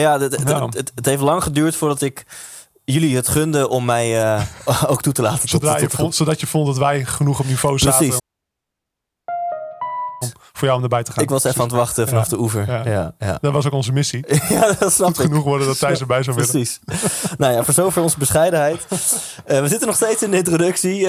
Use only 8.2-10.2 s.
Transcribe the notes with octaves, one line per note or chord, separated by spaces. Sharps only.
F5
D#5
B5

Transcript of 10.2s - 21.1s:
om voor jou om erbij te gaan. Ik was even aan het wachten vanaf Ja. de oever. Ja. Ja, ja. Dat was ook onze missie. Ja, dat snap Goed ik. genoeg worden dat Thijs erbij zou willen. Precies. nou ja, voor zover onze bescheidenheid. Eh, we zitten nog steeds in de introductie.